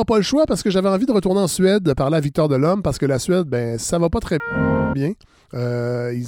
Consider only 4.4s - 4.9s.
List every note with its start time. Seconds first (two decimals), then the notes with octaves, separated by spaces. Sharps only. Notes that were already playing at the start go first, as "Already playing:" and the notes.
Already playing: A#4
4.50 G1 F2 D#3 A3 C4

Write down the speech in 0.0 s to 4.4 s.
pas le choix parce que j'avais envie de retourner en Suède, de parler à Victor de l'Homme, parce que la Suède, ben, ça va pas très